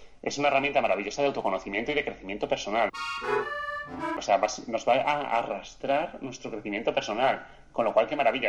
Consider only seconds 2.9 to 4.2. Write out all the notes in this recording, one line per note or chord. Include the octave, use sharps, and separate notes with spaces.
A#5 C#6 D#6 F6
C3 B3 F#4 G#4 A4 B4
D5
F2 D3
D#4 E4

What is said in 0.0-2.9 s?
es una herramienta maravillosa de autoconocimiento y de crecimiento personal.